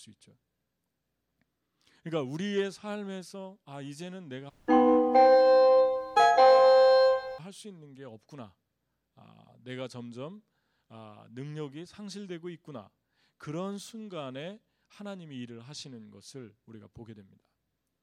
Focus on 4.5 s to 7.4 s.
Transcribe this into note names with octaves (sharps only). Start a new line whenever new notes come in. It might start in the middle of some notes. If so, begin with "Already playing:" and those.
B3 D#4 G5 C6
C5 G5
A#4 F5 G#5
C5 G5 C6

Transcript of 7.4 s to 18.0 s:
할수 있는 게 없구나. 아, 내가 점점 아, 능력이 상실되고 있구나. 그런 순간에 하나님이 일을 하시는 것을 우리가 보게 됩니다.